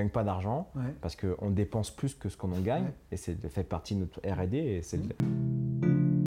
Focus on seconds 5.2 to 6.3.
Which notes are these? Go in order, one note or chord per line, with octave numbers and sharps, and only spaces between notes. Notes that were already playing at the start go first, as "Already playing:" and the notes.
Already playing: C3 E3 G#3 C4 E4
C#3 F3 A3 D4 F4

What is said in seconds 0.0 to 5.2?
gagne pas d'argent Ouais. parce qu'on dépense plus que ce qu'on en gagne Ouais. et c'est fait partie de notre R&D et c'est Mmh,